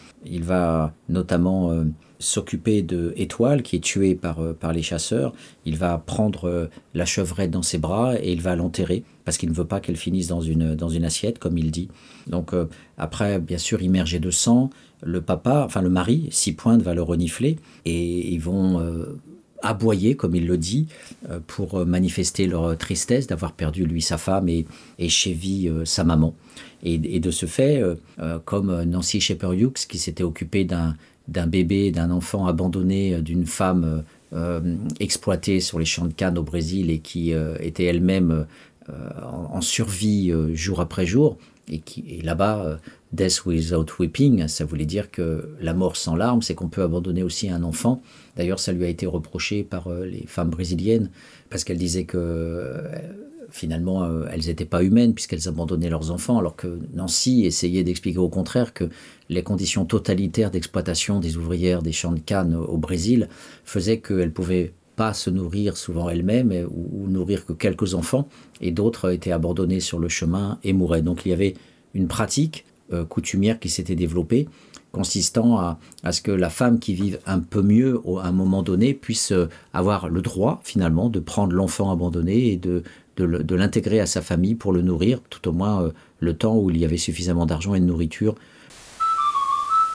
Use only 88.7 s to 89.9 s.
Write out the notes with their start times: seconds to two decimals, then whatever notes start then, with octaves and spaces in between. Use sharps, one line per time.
89.00 E6
89.18 D6
89.35 C#6
89.47 C#6
89.52 D6
89.69 E6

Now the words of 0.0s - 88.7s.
Il va notamment euh, s'occuper de Étoile, qui est tuée par, euh, par les chasseurs. Il va prendre la chevrette dans ses bras et il va l'enterrer parce qu'il ne veut pas qu'elle finisse dans une, dans une assiette, comme il dit. Donc après, bien sûr, immergé de sang, le papa, enfin le mari, six pointes, va le renifler et ils vont aboyer, comme il le dit, euh, pour manifester leur tristesse d'avoir perdu lui sa femme et, et Chevy euh, sa maman. Et, et de ce fait, euh, euh, comme Nancy Shepherd Hughes, qui s'était occupée d'un bébé, d'un enfant abandonné, euh, d'une femme euh, exploitée sur les champs de canne au Brésil et qui euh, était elle-même euh, en, survie euh, jour après jour, et, qui, et là-bas, euh, Death without weeping, ça voulait dire que la mort sans larmes, c'est qu'on peut abandonner aussi un enfant. D'ailleurs, ça lui a été reproché par euh, les femmes brésiliennes, parce qu'elles disaient que euh, finalement, euh, elles n'étaient pas humaines puisqu'elles abandonnaient leurs enfants, alors que Nancy essayait d'expliquer au contraire que les conditions totalitaires d'exploitation des ouvrières des champs de canne au Brésil faisaient qu'elles pouvaient pas se nourrir souvent elles-mêmes ou, ou nourrir que quelques enfants, et d'autres étaient abandonnés sur le chemin et mouraient. Donc il y avait une pratique euh, coutumière qui s'était développée, consistant à, à ce que la femme qui vive un peu mieux à un moment donné puisse euh, avoir le droit finalement de prendre l'enfant abandonné et de, de, l'intégrer à sa famille pour le nourrir, tout au moins euh, le temps où il y avait suffisamment d'argent et de nourriture